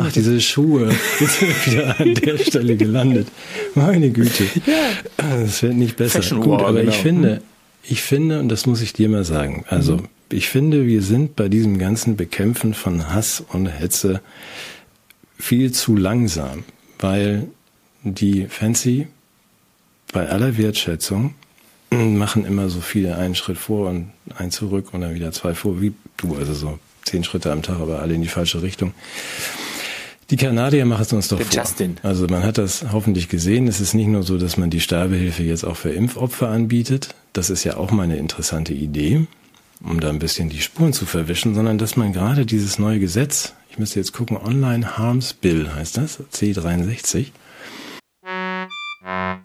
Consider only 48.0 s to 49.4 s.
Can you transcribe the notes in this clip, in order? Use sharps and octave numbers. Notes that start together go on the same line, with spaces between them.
F#3
D6
F#2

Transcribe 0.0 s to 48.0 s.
Ach, diese Schuhe. Jetzt sind wir wieder an der Stelle gelandet. Meine Güte. Ja. Das wird nicht besser. Fashion Gut, War, aber genau. ich finde, ich finde, und das muss ich dir mal sagen, also mhm ich finde, wir sind bei diesem ganzen Bekämpfen von Hass und Hetze viel zu langsam, weil die Fancy bei aller Wertschätzung machen immer so viele einen Schritt vor und einen zurück und dann wieder zwei vor, wie du, also so zehn Schritte am Tag, aber alle in die falsche Richtung. Die Kanadier machen es uns doch vor. Justin. Also man hat das hoffentlich gesehen. Es ist nicht nur so, dass man die Sterbehilfe jetzt auch für Impfopfer anbietet. Das ist ja auch mal eine interessante Idee um da ein bisschen die Spuren zu verwischen, sondern dass man gerade dieses neue Gesetz, ich müsste jetzt gucken, Online Harms Bill heißt das, C63,